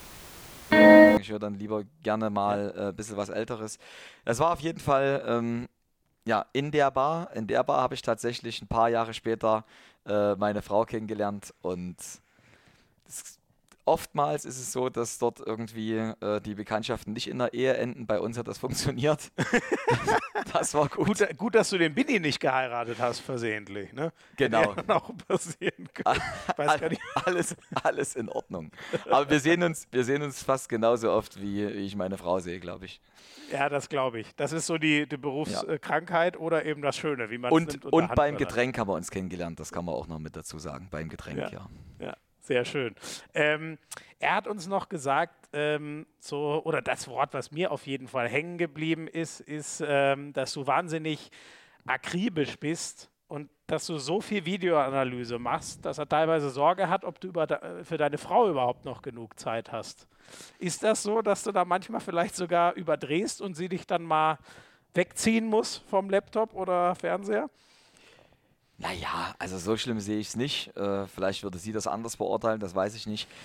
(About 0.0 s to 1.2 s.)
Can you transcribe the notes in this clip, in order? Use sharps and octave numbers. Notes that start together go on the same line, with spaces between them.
A3 B3 C4 D#4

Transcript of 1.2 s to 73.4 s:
Ich höre dann lieber gerne mal ein äh, bisschen was Älteres. Das war auf jeden Fall ähm, ja in der Bar. In der Bar habe ich tatsächlich ein paar Jahre später äh, meine Frau kennengelernt und oftmals ist es so, dass dort irgendwie äh, die Bekanntschaften nicht in der Ehe enden. Bei uns hat das funktioniert. das war gut. gut. gut. dass du den Billy nicht geheiratet hast, versehentlich. Ne? Genau. auch passieren alles, alles in Ordnung. Aber wir sehen, uns, wir sehen uns fast genauso oft, wie ich meine Frau sehe, glaube ich. Ja, das glaube ich. Das ist so die, die Berufskrankheit ja. oder eben das Schöne, wie man Und, und beim Getränk haben wir uns kennengelernt, das kann man auch noch mit dazu sagen. Beim Getränk, ja. ja. ja. Sehr schön. Ähm, er hat uns noch gesagt, ähm, so, oder das Wort, was mir auf jeden Fall hängen geblieben ist, ist, ähm, dass du wahnsinnig akribisch bist und dass du so viel Videoanalyse machst, dass er teilweise Sorge hat, ob du über für deine Frau überhaupt noch genug Zeit hast. Ist das so, dass du da manchmal vielleicht sogar überdrehst und sie dich dann mal wegziehen muss vom Laptop oder Fernseher? Naja, also so schlimm sehe ich es nicht. Äh, vielleicht würde sie das anders beurteilen, das weiß ich nicht.